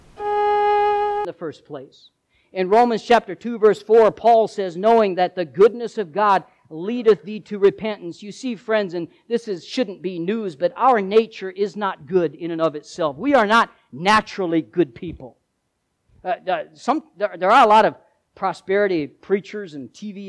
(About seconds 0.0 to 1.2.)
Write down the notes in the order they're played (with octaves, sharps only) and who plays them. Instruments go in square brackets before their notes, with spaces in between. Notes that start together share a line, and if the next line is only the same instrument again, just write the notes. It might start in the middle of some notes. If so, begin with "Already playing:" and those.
[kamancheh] G#4